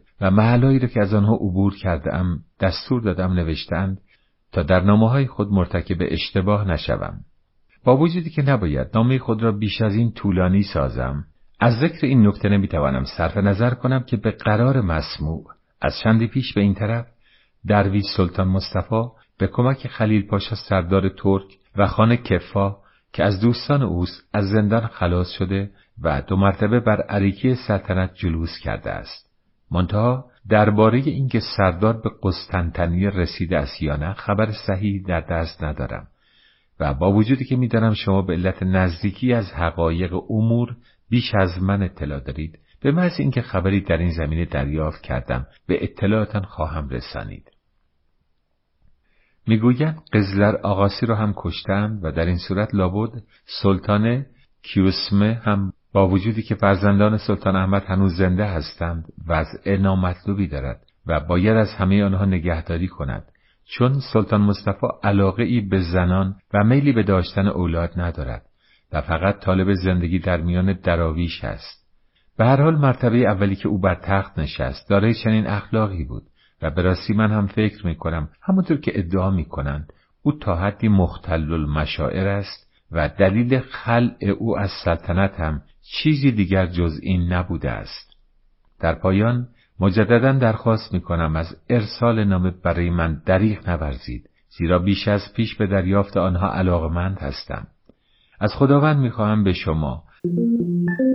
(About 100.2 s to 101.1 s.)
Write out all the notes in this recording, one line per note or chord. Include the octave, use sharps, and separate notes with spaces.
F3
A#3
F3
A5
C4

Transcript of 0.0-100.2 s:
و محلهایی را که از آنها عبور کرده دستور دادم نوشتند تا در نامه های خود مرتکب اشتباه نشوم. با وجودی که نباید نامه خود را بیش از این طولانی سازم از ذکر این نکته نمی‌توانم صرف نظر کنم که به قرار مسموع از چندی پیش به این طرف درویش سلطان مصطفی به کمک خلیل پاشا سردار ترک و خان کفا که از دوستان اوست از زندان خلاص شده و دو مرتبه بر عریکی سلطنت جلوس کرده است. منتها درباره اینکه سردار به قسطنطنیه رسیده است یا نه خبر صحیح در دست ندارم و با وجودی که می‌دانم شما به علت نزدیکی از حقایق امور بیش از من اطلاع دارید به محض اینکه خبری در این زمینه دریافت کردم به اطلاعتان خواهم رسانید. می‌گویند قزلر آقاسی را هم کشتند و در این صورت لابد سلطان کیوسمه هم با وجودی که فرزندان سلطان احمد هنوز زنده هستند وضع نامطلوبی دارد و باید از همه آنها نگهداری کند. چون سلطان مصطفی علاقه ای به زنان و میلی به داشتن اولاد ندارد و فقط طالب زندگی در میان دراویش است. به هر حال مرتبه اولی که او بر تخت نشست دارای چنین اخلاقی بود و به راستی من هم فکر می کنم همونطور که ادعا می کنند او تا حدی مختل المشاعر است و دلیل خلع او از سلطنت هم چیزی دیگر جز این نبوده است. در پایان مجددا درخواست می کنم از ارسال نامه برای من دریغ نورزید زیرا بیش از پیش به دریافت آنها علاقمند هستم. از خداوند می خواهم به شما